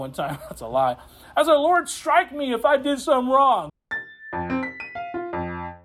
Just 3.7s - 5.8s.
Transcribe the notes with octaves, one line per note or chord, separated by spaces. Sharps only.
A6
F2
C4
B6
D#7
F5
F4
F2